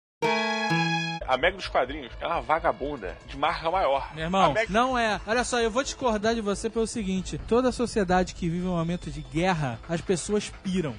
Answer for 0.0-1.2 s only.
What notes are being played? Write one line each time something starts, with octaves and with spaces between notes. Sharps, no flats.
A3 A#4 G#5
E3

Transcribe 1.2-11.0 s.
A Meg dos quadrinhos é uma vagabunda de marca maior. Meu irmão, Meg- não é. Olha só, eu vou discordar de você pelo seguinte: toda sociedade que vive um momento de guerra, as pessoas piram.